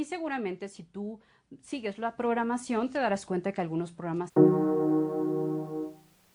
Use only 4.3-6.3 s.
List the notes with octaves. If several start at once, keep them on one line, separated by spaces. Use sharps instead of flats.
D#3 F#3